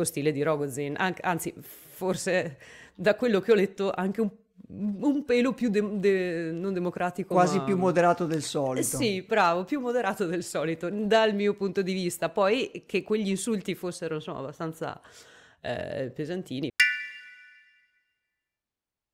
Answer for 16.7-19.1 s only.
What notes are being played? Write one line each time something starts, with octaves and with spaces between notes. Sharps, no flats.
F#6 A6 B6 C7 D7 F7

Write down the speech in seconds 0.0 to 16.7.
stile di Rogozin, An- anzi forse da quello che ho letto anche un un pelo più de- de- non democratico. Quasi ma... più moderato del solito. sì, bravo, più moderato del solito, dal mio punto di vista. Poi che quegli insulti fossero insomma abbastanza eh, pesantini,